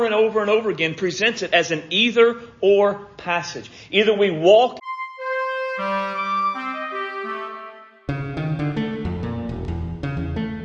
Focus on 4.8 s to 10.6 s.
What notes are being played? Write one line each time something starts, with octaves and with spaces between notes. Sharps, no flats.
C6
C5
G3
D6
C4
D#5
G4
A3
C#3
D#3
D3
A3
F2
A#2
E1
E2
C#3
E2
A3